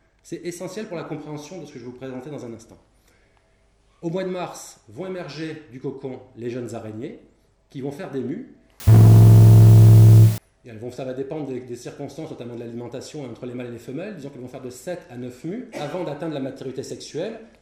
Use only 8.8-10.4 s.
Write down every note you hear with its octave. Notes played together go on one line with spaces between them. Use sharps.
A2 F3